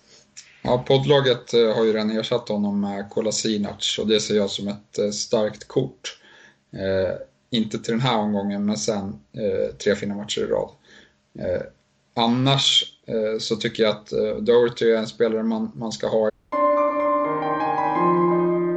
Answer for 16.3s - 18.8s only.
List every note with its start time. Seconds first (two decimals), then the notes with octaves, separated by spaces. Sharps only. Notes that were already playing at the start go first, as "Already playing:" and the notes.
16.52 D4 C6
16.77 D6
16.88 D4
17.00 C6
17.24 D#3 C6
17.42 G5
17.59 D#3 G#5
17.78 B5
17.95 F3 C6
18.31 D#4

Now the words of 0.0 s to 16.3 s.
Ja, poddlaget eh, har ju redan ersatt honom med Kolasinac och det ser jag som ett eh, starkt kort. Eh, inte till den här omgången, men sen eh, tre fina matcher i rad. Eh, annars Eh, så tycker jag att eh, Doherty är en spelare man, man ska ha